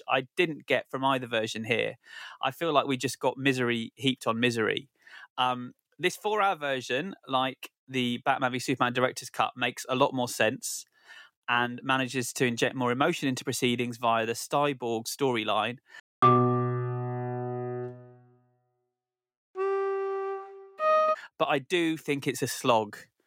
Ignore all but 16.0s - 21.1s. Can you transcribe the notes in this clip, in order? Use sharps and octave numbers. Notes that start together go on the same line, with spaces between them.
B2 D6
G4
D#5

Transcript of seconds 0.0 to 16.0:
I didn't get from either version here. I feel like we just got misery heaped on misery. Um, this four hour version, like the Batman v Superman director's cut, makes a lot more sense and manages to inject more emotion into proceedings via the Cyborg storyline.